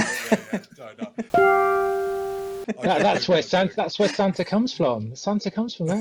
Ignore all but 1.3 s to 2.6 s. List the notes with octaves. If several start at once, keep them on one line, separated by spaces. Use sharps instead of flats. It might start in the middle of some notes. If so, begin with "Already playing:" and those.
G4 F5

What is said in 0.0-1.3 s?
Yeah, yeah. No, no.